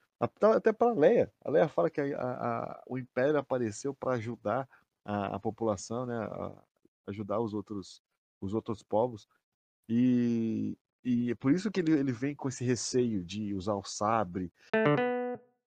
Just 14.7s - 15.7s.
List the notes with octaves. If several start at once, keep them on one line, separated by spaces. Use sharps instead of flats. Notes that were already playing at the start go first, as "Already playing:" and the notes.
A3
D3
B3